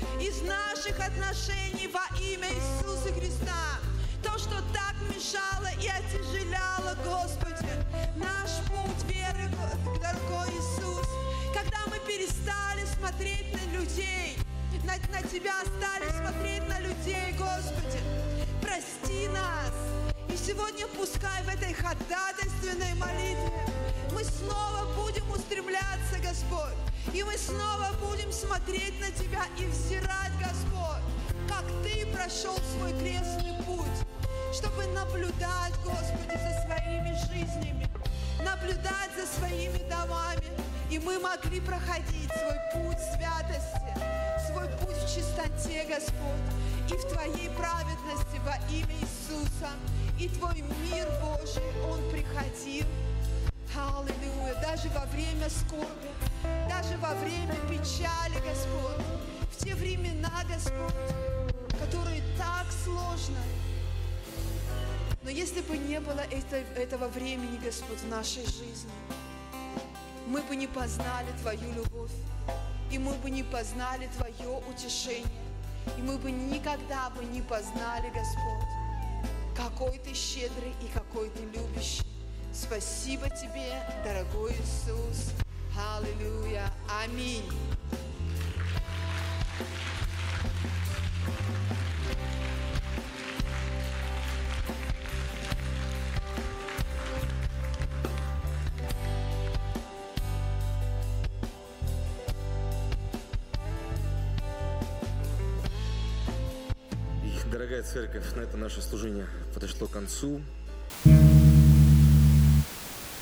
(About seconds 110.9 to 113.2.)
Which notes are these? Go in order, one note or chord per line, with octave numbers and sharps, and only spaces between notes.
D2 D#3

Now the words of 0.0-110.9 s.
из наших отношений во имя Иисуса Христа. То, что так мешало и отяжеляло, Господи, наш путь веры, дорогой Иисус, когда мы перестали смотреть на людей, на, на Тебя стали смотреть на людей, Господи, прости нас. И сегодня пускай в этой ходатайственной молитве мы снова будем устремляться, Господь. И мы снова будем смотреть на Тебя и взирать, Господь, как Ты прошел свой крестный путь, чтобы наблюдать, Господи, за своими жизнями, наблюдать за своими домами. И мы могли проходить свой путь святости, свой путь в чистоте, Господь, и в Твоей праведности. И Твой мир Божий, Он приходил. Аллилуйя. Даже во время скорби, даже во время печали, Господь, в те времена, Господь, которые так сложно. Но если бы не было этого времени, Господь, в нашей жизни, мы бы не познали Твою любовь, и мы бы не познали Твое утешение, и мы бы никогда бы не познали, Господь, какой Ты щедрый и какой Ты любящий. Спасибо Тебе, дорогой Иисус. Аллилуйя. Аминь. Церковь, на это наше служение подошло к концу.